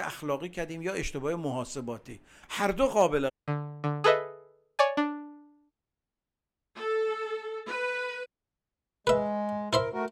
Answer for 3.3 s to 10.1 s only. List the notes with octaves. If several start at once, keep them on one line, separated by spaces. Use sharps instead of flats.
D3
D3
G#4 A4 B4 D#5 E5
C#5 D5 G#5
D4
A4
B4
G#3 B4 E5
E4 A#4 C5 E5
A3 F#4 A#4